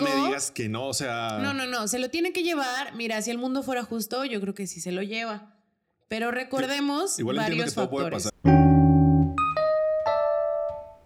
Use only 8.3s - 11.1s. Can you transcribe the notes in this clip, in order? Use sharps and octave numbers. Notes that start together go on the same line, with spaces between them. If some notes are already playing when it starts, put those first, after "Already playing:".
E2 D#3 C#4 D4 F#4 G5
D#6
D#5
D5 E5 A5